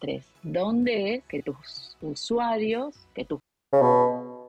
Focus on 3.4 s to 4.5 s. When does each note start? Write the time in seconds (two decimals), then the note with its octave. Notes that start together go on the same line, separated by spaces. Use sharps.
3.73 C#3
3.82 B2